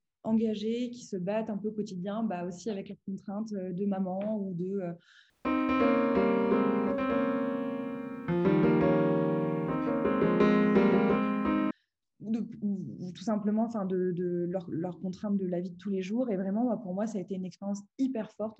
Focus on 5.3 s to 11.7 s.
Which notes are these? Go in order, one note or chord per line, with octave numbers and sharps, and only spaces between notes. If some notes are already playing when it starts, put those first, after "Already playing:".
C4 D#4
C4
A#3 C#4
G3 A#3
G#3 C4
C#4
C4
A#3 C#4
F3
D#3 G3
G3 A#3
A#3 C#4
C4 D#4
A#3 C#4
G#3 C4
F3 G#3
G#3 C4
G3 A#3
G3 A#3
G#3 C4
C4 D#4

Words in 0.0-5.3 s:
engagées qui se battent un peu au quotidien, bah, aussi avec les contraintes euh, de maman ou de,